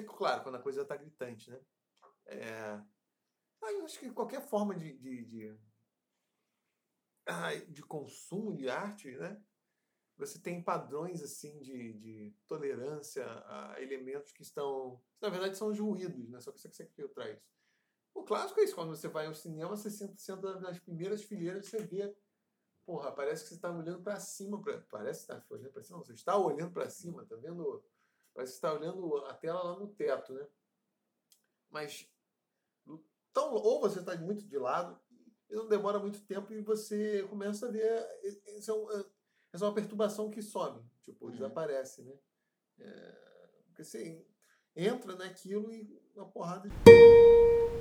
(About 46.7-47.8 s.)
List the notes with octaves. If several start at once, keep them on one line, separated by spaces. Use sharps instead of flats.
A#4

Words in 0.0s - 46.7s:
que, claro, quando a coisa está gritante, né? É. ah, eu acho que qualquer forma de. de, de, ah, de consumo de arte, né? Você tem padrões assim de, de tolerância a elementos que estão. Na verdade, são os ruídos, né? Só que você consegue filtrar isso. O clássico é isso, quando você vai ao cinema, você senta, senta nas primeiras fileiras, você vê. Porra, parece que você está olhando para cima. Pra, parece que está olhando para cima. Não, você está olhando para cima, tá vendo? Parece que está olhando a tela lá no teto, né? Mas. Então, ou você está muito de lado, e não demora muito tempo e você começa a ver. Isso é, um, essa é uma perturbação que some, tipo, Uhum. desaparece, né? É, porque você entra naquilo e uma porrada